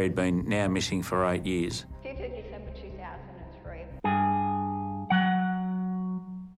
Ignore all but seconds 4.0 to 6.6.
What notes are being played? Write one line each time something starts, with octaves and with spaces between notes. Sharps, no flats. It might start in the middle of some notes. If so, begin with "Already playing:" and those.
G2 G#4
F#3 F#5